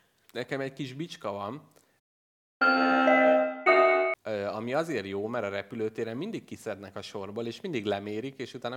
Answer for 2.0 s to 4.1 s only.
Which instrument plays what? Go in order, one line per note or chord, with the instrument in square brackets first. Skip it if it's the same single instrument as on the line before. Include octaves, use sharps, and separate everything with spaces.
[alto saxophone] C4 [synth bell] F6
[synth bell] D#5
[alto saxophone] F#4 [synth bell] E5 D#6 C#7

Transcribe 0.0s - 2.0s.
Nekem egy kis bicska van,